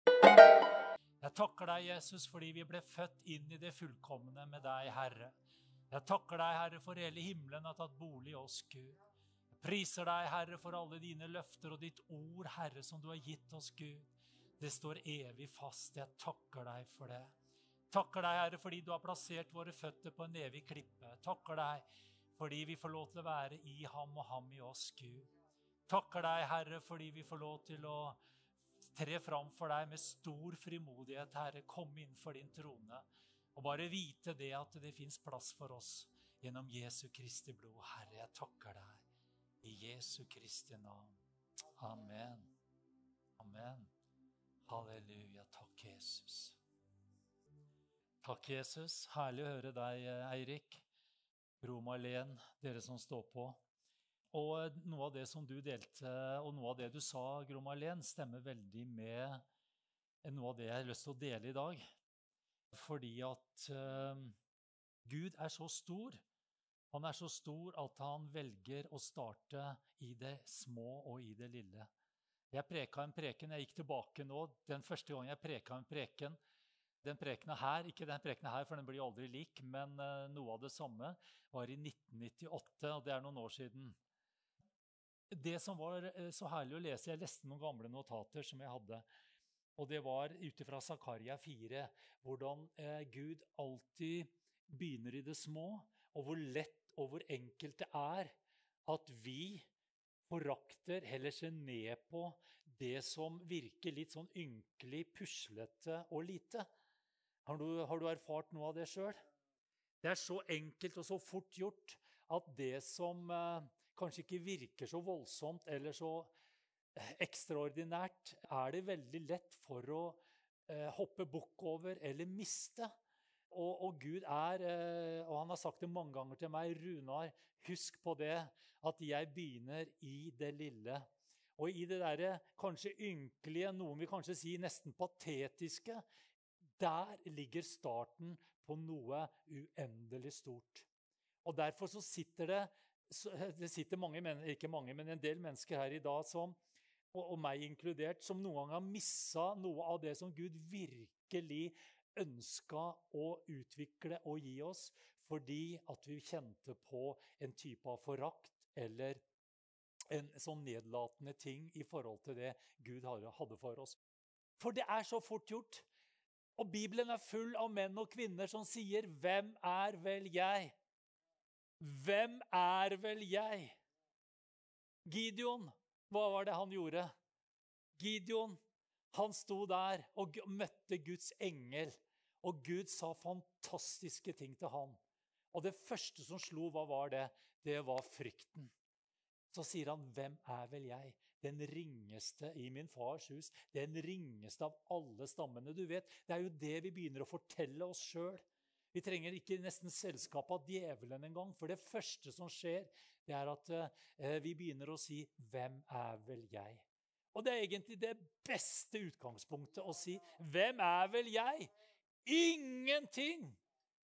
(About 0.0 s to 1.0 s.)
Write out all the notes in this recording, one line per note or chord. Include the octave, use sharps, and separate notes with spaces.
B4
G#3 A4 C5 F5 F#5
G4 A4 A#4 D#5 E5
B5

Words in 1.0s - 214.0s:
Jeg takker deg, Jesus, fordi vi ble født inn i det fullkomne med deg, Herre. Jeg takker deg, Herre, for hele himmelen har tatt bolig i oss, Gud. Jeg priser deg, Herre, for alle dine løfter og ditt ord, Herre, som du har gitt oss, Gud. Det står evig fast. Jeg takker deg for det. Takker deg, Herre, fordi du har plassert våre føtter på en evig klippe. Takker deg fordi vi får lov til å være i ham og ham i oss, Gud. Takker deg, Herre, fordi vi får lov til å tre fram for deg med stor frimodighet, Herre. Komme innenfor din trone. Og bare vite det at det fins plass for oss gjennom Jesu Kristi blod. Herre, jeg takker deg i Jesu Kristi navn. Amen. Amen. Halleluja. Takk, Jesus. Takk, Jesus. Herlig å høre deg, Eirik. Roma-Len, dere som står på. Og noe av det som du delte, og noe av det du sa, Gro-Marlen, stemmer veldig med noe av det jeg har lyst til å dele i dag. Fordi at uh, Gud er så stor. Han er så stor at han velger å starte i det små og i det lille. Jeg preka en preken, jeg gikk tilbake nå, den første gangen jeg preka en preken, den prekena her, ikke den prekena her, for den blir aldri lik, men noe av det samme, var i 1998, og det er noen år siden. Det som var uh, så herlig å lese Jeg leste noen gamle notater som jeg hadde. Og det var ut ifra Zakaria 4, hvordan uh, Gud alltid begynner i det små, og hvor lett og hvor enkelt det er at vi forakter, heller ser ned på det som virker litt sånn ynkelig, puslete og lite. Har du, har du erfart noe av det sjøl? Det er så enkelt og så fort gjort at det som eh, kanskje ikke virker så voldsomt eller så eh, ekstraordinært, er det veldig lett for å eh, hoppe bukk over eller miste. Og, og, Gud er, eh, og han har sagt det mange ganger til meg, Runar, husk på det, at jeg begynner i det lille. Og i det derre kanskje ynkelige, noen vil kanskje si nesten patetiske, der ligger starten på noe uendelig stort. Og Derfor så sitter det, det sitter mange, ikke mange, men en del mennesker her i dag som, og meg inkludert, som noen gang har missa noe av det som Gud virkelig ønska å utvikle og gi oss, fordi at vi kjente på en type av forakt eller en sånn nedlatende ting i forhold til det Gud hadde for oss. For det er så fort gjort. Og Bibelen er full av menn og kvinner som sier, 'Hvem er vel jeg?' Hvem er vel jeg? Gideon, hva var det han gjorde? Gideon, han sto der og møtte Guds engel, og Gud sa fantastiske ting til han. Og det første som slo, hva var det? Det var frykten. Så sier han, 'Hvem er vel jeg?' Den ringeste i min fars hus. Den ringeste av alle stammene. Du vet, Det er jo det vi begynner å fortelle oss sjøl. Vi trenger ikke nesten selskap av djevelen engang. For det første som skjer, det er at eh, vi begynner å si 'Hvem er vel jeg?' Og det er egentlig det beste utgangspunktet å si 'Hvem er vel jeg?' Ingenting!